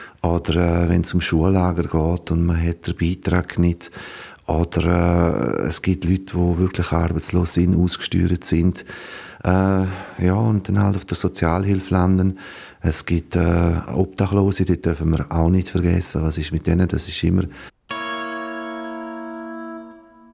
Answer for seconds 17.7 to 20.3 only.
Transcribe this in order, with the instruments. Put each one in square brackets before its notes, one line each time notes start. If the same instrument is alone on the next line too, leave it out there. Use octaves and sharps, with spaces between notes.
[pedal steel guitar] A#3 C#5 [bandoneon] E4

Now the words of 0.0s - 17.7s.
Oder äh, wenn es um Schullager geht und man hat den Beitrag nicht. Oder äh, es gibt Leute, die wirklich arbeitslos sind, ausgesteuert sind. Äh, ja, und dann halt auf der Sozialhilfe landen. Es gibt äh, Obdachlose, die dürfen wir auch nicht vergessen. Was ist mit denen? Das ist immer ein